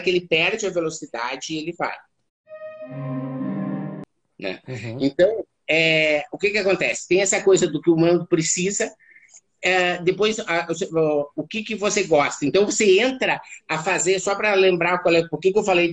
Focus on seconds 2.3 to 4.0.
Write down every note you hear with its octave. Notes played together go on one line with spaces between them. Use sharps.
D#5
C#3 B3 C4
D3 D#3 F#3 G3 C4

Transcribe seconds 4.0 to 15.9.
Né? Uhum. Então, é, o que, que acontece? Tem essa coisa do que o humano precisa, é, depois a, o, o que, que você gosta. Então você entra a fazer, só para lembrar qual é, por que, que eu falei